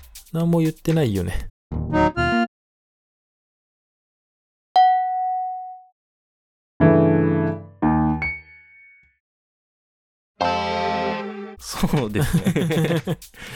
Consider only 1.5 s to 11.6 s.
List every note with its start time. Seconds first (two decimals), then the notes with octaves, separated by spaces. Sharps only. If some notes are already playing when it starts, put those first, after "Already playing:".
1.72 D1 D#2
1.92 F#3 D#4
2.17 D#2 B2 F4 F6
2.32 A#3
4.76 F#5
6.80 G2 C#3 E3 A3
7.82 D#2 D#4
8.22 C#7
10.41 F2 G#3 C4 G4 A4 C5 A5